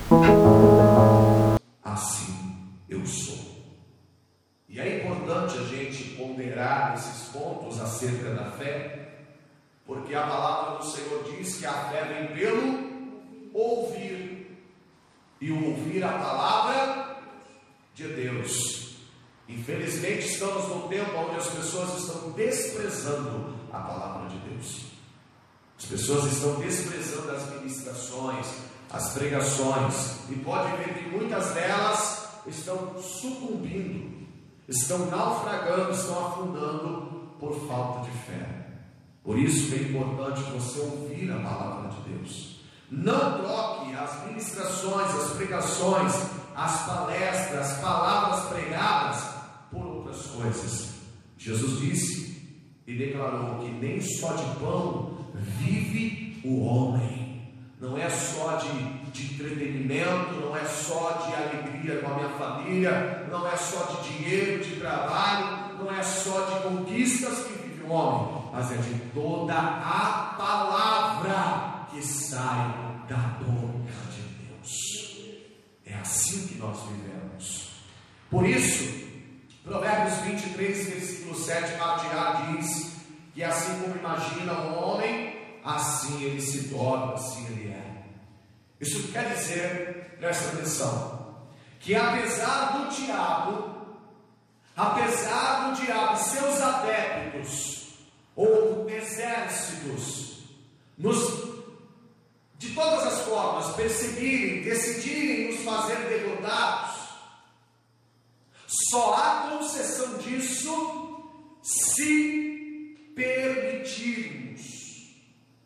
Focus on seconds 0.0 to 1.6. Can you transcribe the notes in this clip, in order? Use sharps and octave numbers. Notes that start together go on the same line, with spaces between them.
E3
G#3
A2
G#3
G#3
A2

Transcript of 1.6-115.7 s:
assim eu sou. E é importante a gente ponderar esses pontos acerca da fé, porque a palavra do Senhor diz que a fé vem pelo ouvir, e o ouvir a palavra de Deus. Infelizmente, estamos num tempo onde as pessoas estão desprezando a palavra de Deus. As pessoas estão desprezando as ministrações, as pregações, e pode ver que muitas delas estão sucumbindo estão naufragando, estão afundando por falta de fé. Por isso é importante você ouvir a palavra de Deus. Não troque as ministrações, as pregações, as palestras, as palavras pregadas por outras coisas. Jesus disse e declarou que nem só de pão vive o homem. Não é só de, de entretenimento, não é só de alegria com a minha família, não é só de dinheiro, de trabalho, não é só de conquistas que vive o homem, mas é de toda a palavra que sai da boca de. É assim que nós vivemos. Por isso, Provérbios 23, versículo 7, Matiá diz que assim como imagina o homem, assim ele se torna, assim ele é. Isso quer dizer, presta atenção, que apesar do diabo, apesar do diabo seus adeptos, ou exércitos, nos de todas as formas, perseguirem, decidirem nos fazer derrotados, só há concessão disso se permitirmos.